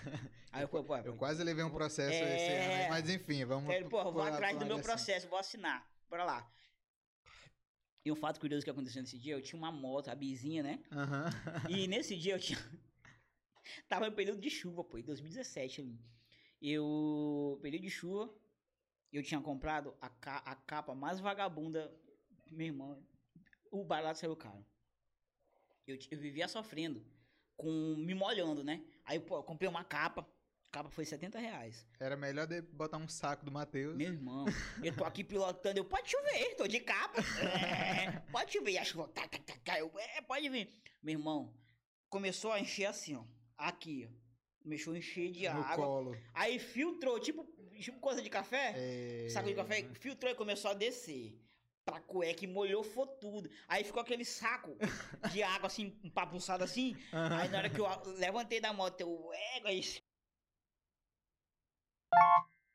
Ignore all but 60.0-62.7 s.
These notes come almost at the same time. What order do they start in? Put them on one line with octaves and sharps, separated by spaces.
F5 A5 C#6 C6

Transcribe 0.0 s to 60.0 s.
Aí eu, pô, pô, eu quase levei um processo é... esse ano, mas enfim, vamos. É, pô, vou atrás do meu assim. processo, vou assinar. Bora lá. E um fato curioso que aconteceu nesse dia, eu tinha uma moto, a bizinha, né? Uhum. E nesse dia eu tinha. Tava em período de chuva, pô, em 2017 ali. Eu. Período de chuva. Eu tinha comprado a, ca a capa mais vagabunda. Meu irmão. O barato saiu caro. Eu, eu vivia sofrendo. Com. Me molhando, né? Aí, pô, eu comprei uma capa. A capa foi 70 reais. Era melhor de botar um saco do Matheus. Meu irmão, eu tô aqui pilotando, eu pode chover, tô de capa. É, pode chover, a chuva. Tá, tá, tá, eu, é, pode vir. Meu irmão, começou a encher assim, ó aqui, a encher de no água. Colo. Aí filtrou, tipo, tipo coisa de café. É... Saco de café, filtrou e começou a descer. Pra cueca e molhou foi tudo. Aí ficou aquele saco de água assim, empapuçado assim. Aí na hora que eu levantei da moto, eu ego, aí